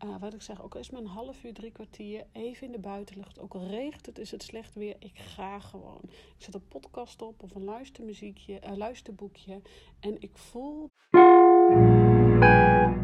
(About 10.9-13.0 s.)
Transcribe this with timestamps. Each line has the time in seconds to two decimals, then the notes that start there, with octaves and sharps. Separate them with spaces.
11.14 F4 G#4 F5 F#5
11.71 A#1 G2 B2
12.42 B4 G5 G#5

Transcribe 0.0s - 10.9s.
uh, wat ik zeg, ook al is maar een half uur, drie kwartier, even in de buitenlucht. Ook al regent het, is het slecht weer, ik ga gewoon. Ik zet een podcast op of een luistermuziekje, uh, luisterboekje. En ik voel